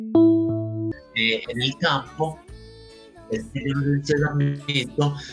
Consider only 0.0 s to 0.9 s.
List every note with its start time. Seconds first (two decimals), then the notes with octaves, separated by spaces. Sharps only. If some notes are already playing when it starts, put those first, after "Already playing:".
Already playing: A3
0.15 A2 E4
0.49 A2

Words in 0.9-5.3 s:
en el campo es que yo no sé si ustedes han visto,